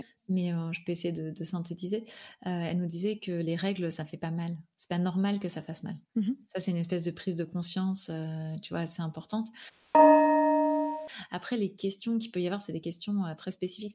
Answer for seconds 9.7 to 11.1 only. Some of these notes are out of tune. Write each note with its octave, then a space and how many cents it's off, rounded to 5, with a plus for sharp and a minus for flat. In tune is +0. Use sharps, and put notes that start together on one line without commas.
D4 +0 D#5 +0 A#5 +0